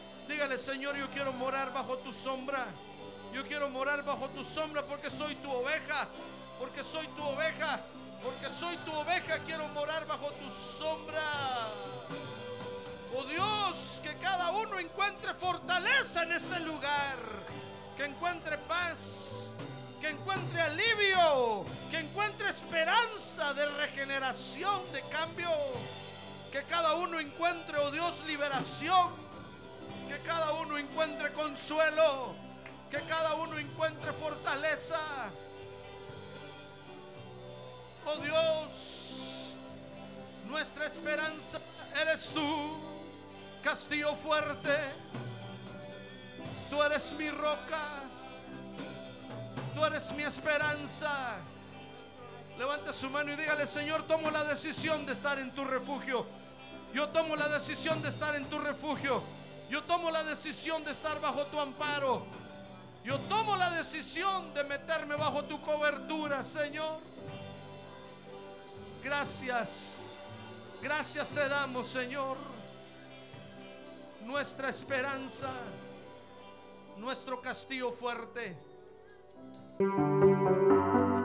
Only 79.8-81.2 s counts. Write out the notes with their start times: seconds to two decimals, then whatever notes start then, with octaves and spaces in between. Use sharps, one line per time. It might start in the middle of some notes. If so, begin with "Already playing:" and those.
Already playing: G3
79.98 D3
80.22 G3
80.46 F#3
80.70 G2
80.94 B3